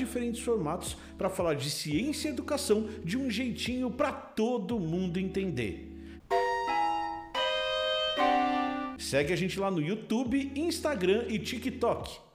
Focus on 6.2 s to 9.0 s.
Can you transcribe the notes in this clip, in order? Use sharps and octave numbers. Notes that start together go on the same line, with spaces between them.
G4 B4 F5 A#5
E4 G#5
C5 D#5 B5
C4 D4 F#4 G4 D5 F#5 C6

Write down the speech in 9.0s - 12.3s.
Segue a gente lá no YouTube, Instagram e TikTok.